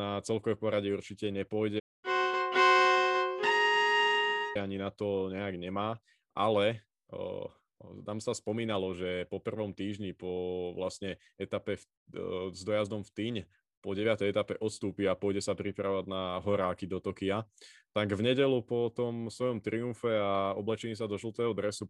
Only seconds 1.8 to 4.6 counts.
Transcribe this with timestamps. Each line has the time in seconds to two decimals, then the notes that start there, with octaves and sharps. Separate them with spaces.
2.05 F#4 C5
2.53 F#4 C5
3.39 G#4 A#5